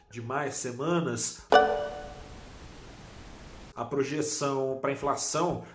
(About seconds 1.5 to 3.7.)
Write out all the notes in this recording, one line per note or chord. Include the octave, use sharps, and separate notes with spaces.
A3 D5 F#5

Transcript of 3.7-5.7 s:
a projeção para inflação